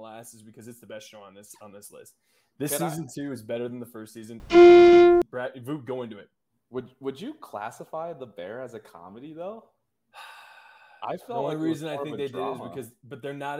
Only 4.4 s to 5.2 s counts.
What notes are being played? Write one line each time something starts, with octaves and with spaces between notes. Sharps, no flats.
F4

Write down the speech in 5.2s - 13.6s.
Brad, Voop, go into it. Would Would you classify The Bear as a comedy though? I feel The only like reason I think they did is because, but they're not